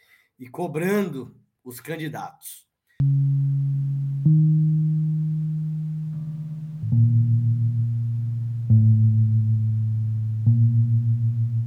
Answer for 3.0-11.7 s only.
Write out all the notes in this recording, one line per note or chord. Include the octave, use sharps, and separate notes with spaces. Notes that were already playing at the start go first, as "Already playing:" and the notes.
Already playing: C#3
D#3
A2
A#2
A2
A#2